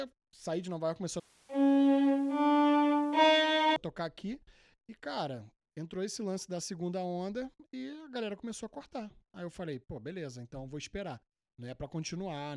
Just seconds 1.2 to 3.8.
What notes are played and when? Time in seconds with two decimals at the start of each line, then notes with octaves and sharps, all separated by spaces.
1.51 C#4
2.32 D4
3.14 D#4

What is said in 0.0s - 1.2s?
a sair de Nova York, começou